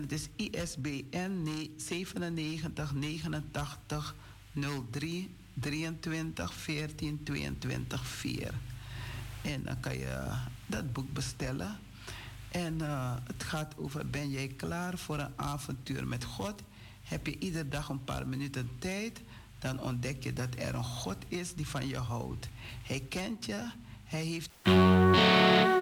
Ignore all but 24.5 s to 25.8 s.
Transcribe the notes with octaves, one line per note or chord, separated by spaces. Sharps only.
F#2 F#4
F#3 A3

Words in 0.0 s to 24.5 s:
het is ISBN 97 89 03 23 14 22 4. En dan kan je dat boek bestellen. En uh, het gaat over: ben jij klaar voor een avontuur met God? Heb je iedere dag een paar minuten tijd? Dan ontdek je dat er een God is die van je houdt. Hij kent je, hij heeft